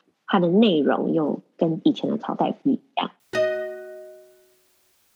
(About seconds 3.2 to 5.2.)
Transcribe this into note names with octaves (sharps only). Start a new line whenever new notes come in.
F#4 D#5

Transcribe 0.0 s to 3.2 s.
它的内容又跟以前的朝代不一样。